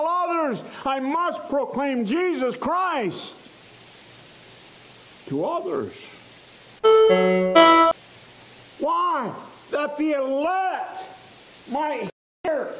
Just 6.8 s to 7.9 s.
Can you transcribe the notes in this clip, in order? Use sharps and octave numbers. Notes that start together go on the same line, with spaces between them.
A4
F#3
E4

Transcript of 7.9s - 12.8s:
Why? That the elect might hear